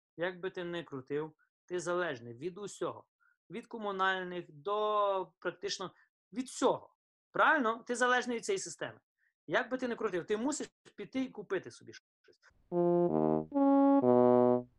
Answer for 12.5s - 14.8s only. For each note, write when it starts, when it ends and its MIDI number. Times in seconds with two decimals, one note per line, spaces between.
12.72 13.04 53
13.09 13.37 39
13.55 14.02 61
14.02 14.55 47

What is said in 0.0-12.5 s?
Як би ти не крутив, ти залежний від усього. Від комунальних до практично від всього. Правильно? Ти залежний від цієї системи. Як би ти не крутив, ти мусиш піти і купити собі щось.